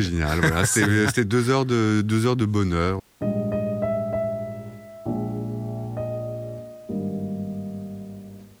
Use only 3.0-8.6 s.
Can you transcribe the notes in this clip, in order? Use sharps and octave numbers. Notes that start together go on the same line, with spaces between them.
A#1 G#2 G3 D#5
D#5
E5
E5
A#1 A#2 G#3
D#5
G#1 G2 G3 A#3